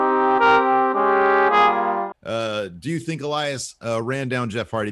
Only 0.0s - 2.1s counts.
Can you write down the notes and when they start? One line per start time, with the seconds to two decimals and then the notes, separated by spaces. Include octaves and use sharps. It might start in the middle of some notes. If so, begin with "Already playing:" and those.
Already playing: C4 D#4 G4
0.39 C4 G4 A#4
0.94 G#3 C#4 G4
1.49 G3 A#3 F4 G#4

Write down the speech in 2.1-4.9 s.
Uh do you think elias uh, ran down jeff hardy?